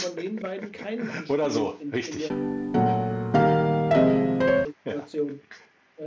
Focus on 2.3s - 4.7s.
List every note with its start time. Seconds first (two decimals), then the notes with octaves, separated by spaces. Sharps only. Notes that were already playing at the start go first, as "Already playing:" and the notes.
Already playing: D3 G3 B3 A5
2.74 A#2 F#3 A3 F#5
3.34 D#3 G3 A#3 F5
3.91 E5
3.95 C3 F3 G#3 D#5
4.40 C5
4.48 C#5